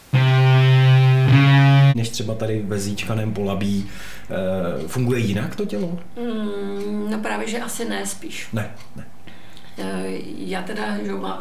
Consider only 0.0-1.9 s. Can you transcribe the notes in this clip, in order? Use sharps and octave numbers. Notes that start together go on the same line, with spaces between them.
C3
C3
C#3